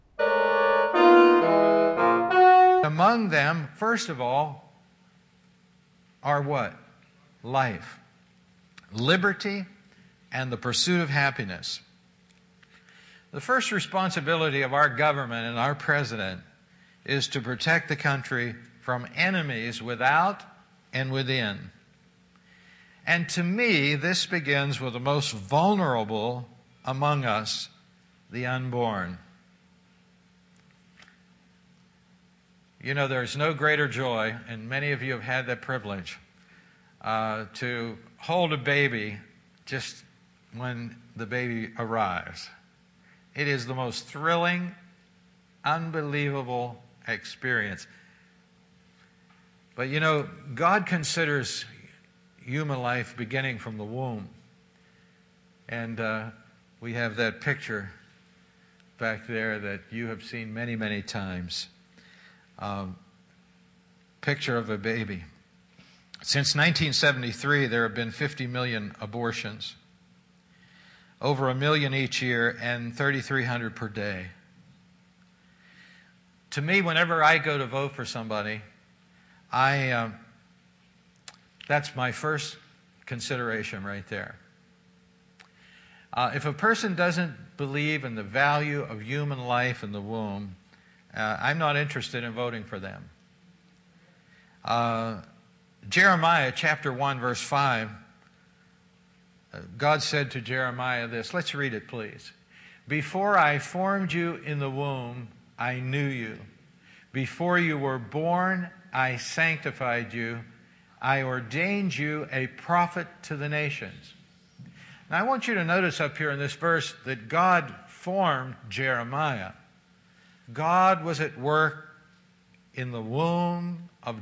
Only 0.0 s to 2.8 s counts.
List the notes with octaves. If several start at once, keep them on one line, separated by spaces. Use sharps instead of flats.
G#3 A3 A#4 B4 C#5 D5
A#3 B3 D#4 F4
E3 G#3
A#2 C#3 F3 A#3 F4
F#4